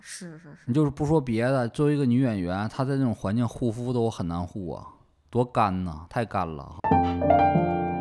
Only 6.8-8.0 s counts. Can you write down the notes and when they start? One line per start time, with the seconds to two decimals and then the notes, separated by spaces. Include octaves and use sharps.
6.84 A5
6.91 F2 G5
7.21 D3 D5
7.30 F5
7.39 G5
7.55 F3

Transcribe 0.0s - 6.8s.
是是是，你就是不说别的，作为一个女演员，她在那种环境护肤都很难护啊，多干呐，太干了哈。